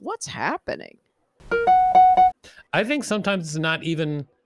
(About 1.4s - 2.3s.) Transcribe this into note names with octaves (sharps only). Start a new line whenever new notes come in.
A#4
F#5
F#5
F#5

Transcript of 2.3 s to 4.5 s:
I think sometimes it's not even,